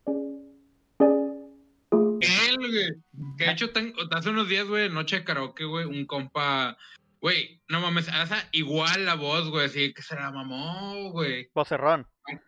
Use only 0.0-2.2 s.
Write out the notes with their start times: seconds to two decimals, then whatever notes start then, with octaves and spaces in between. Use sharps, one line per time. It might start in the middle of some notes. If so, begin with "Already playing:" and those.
0.07 C#4 G#4 D5
1.00 C#4 G#4 D5 G#5
1.92 A3 F4 G#4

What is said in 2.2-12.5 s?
Miguel, güey. Que de hecho, tengo, hace unos días, güey, noche de karaoke, güey, un compa. Güey, no mames, hace igual la voz, güey, así que se la mamó, güey. Vocerrón.